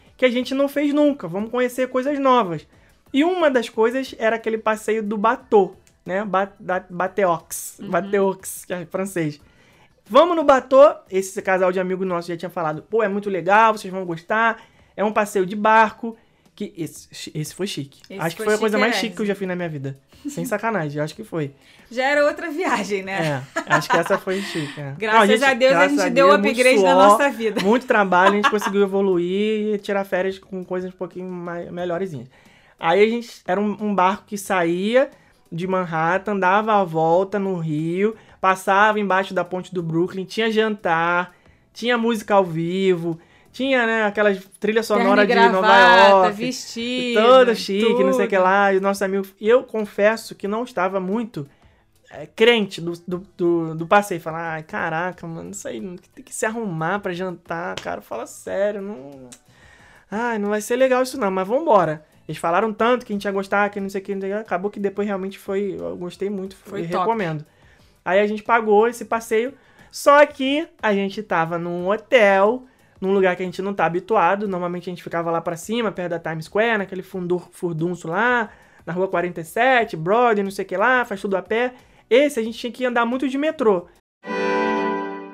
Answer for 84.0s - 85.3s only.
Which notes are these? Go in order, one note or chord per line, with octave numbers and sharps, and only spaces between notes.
F#3 A3 D4 G4 B4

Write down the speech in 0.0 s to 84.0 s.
que a gente não fez nunca. Vamos conhecer coisas novas. E uma das coisas era aquele passeio do Bateau, né? Ba da- Bateaux. Bateaux, que é francês. Vamos no Bateau. Esse casal de amigos nossos já tinha falado. Pô, é muito legal, vocês vão gostar. É um passeio de barco. Que esse, esse foi chique. Esse acho que foi foi a coisa mais chiquérrimo. chique que eu já fiz na minha vida. Sem sacanagem, acho que foi. Já era outra viagem, né? É, acho que essa foi chique. é. Graças a Deus a graças gente deu o upgrade na suor, nossa vida. Muito trabalho, a gente conseguiu evoluir e tirar férias com coisas um pouquinho mais, melhorzinhas. Aí a gente. Era um, um barco que saía de Manhattan, dava a volta no Rio, passava embaixo da ponte do Brooklyn, tinha jantar, tinha música ao vivo, tinha, né, aquelas trilhas sonoras de Nova York. vestido. Todo chique, não sei o que tudo. lá. E os nossos amigos. E eu confesso que não estava muito é, crente do, do, do, do passeio. Falar, ai, caraca, mano, isso aí tem que se arrumar pra jantar, cara. Fala sério, não. Ai, não vai ser legal isso não, mas vambora. Eles falaram tanto que a gente ia gostar, que não sei o que, não sei o que. Acabou que depois realmente foi. Eu gostei muito, Foi top. recomendo. Aí a gente pagou esse passeio. Só que a gente tava num hotel, num lugar que a gente não tá habituado. Normalmente a gente ficava lá pra cima, perto da Times Square, naquele fundor, furdunço lá, na rua 47, Broadway, não sei o que lá, faz tudo a pé. Esse a gente tinha que andar muito de metrô.